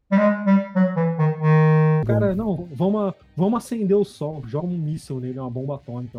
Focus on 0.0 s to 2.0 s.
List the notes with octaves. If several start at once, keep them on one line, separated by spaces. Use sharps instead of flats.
G3
G#3
G3
F#3
E3
D#3
D#3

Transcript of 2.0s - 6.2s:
o cara, não, vamos, vamos acender o sol, joga um míssil nele, uma bomba atômica